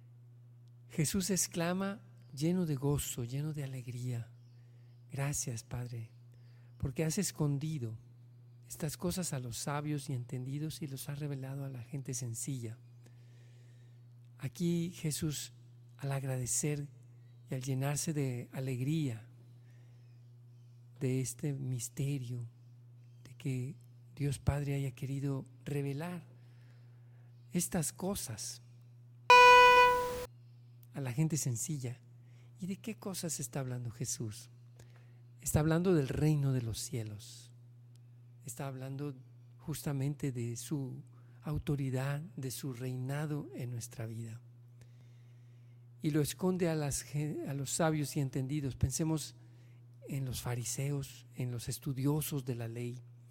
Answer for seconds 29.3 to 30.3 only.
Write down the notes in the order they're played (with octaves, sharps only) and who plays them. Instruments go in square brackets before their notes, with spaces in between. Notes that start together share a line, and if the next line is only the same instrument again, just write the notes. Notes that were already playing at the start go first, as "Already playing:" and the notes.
Already playing: [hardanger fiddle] B4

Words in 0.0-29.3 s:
Jesús exclama lleno de gozo, lleno de alegría. Gracias, Padre, porque has escondido estas cosas a los sabios y entendidos y los has revelado a la gente sencilla. Aquí Jesús, al agradecer y al llenarse de alegría de este misterio, de que Dios Padre haya querido revelar estas cosas